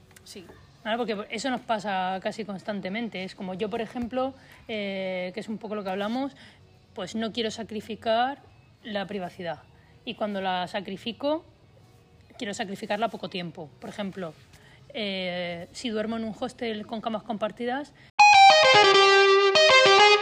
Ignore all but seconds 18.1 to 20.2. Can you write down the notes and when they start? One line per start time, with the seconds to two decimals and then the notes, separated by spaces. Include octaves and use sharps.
18.20 G#5
18.34 G5
18.50 D#5
18.64 C5
18.75 G#4
18.84 G4
18.94 G4
19.55 D#5
19.70 C5
19.86 G4
19.99 G#4